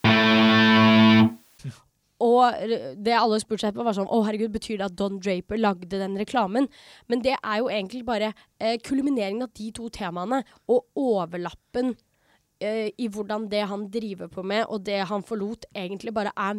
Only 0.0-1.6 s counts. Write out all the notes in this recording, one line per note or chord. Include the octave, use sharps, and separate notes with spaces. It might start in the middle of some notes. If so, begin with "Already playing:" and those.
A2 A3